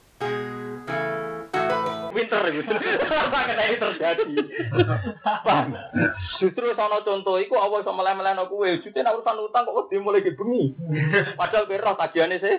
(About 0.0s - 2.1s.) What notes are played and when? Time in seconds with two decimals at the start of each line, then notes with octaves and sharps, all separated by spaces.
0.20 B2 G#3 G#4
0.87 C#3 E3 A3
1.53 A2 E3 A3 F#4
1.70 B4
1.86 B4